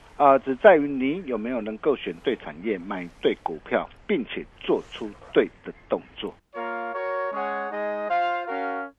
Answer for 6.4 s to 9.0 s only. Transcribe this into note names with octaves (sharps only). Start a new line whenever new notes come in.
A#3 F4 A#4 C#5 F5
F#4 A#4 C#5
G#3 C#4 G#4 C#5 F#5
G#3 D#4 G#4 D#5
F4 C5 F5
C#4 F#4 A#4 F5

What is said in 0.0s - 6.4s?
啊，只在于你有没有能够选对产业、买对股票，并且做出对的动作。